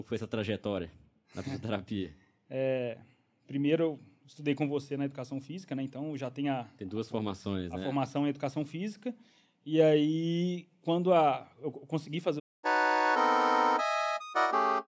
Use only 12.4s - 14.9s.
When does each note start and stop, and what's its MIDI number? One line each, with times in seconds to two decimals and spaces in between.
12.65 13.15 63
12.65 13.15 66
12.65 13.15 71
12.65 13.15 73
12.65 13.15 81
13.16 13.76 59
13.16 13.76 60
13.16 13.76 63
13.16 13.76 69
13.16 13.76 70
13.79 14.16 75
13.79 14.16 76
13.79 14.16 80
14.20 14.33 87
14.35 14.50 64
14.35 14.50 66
14.35 14.50 70
14.35 14.50 74
14.35 14.50 75
14.35 14.50 78
14.52 14.78 57
14.52 14.78 61
14.52 14.78 67
14.52 14.78 68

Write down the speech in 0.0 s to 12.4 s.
foi essa trajetória na fisioterapia? é, primeiro, eu estudei com você na educação física, né? Então já tem a... Tem duas formações, a né? A formação em educação física. E aí, quando a, eu consegui fazer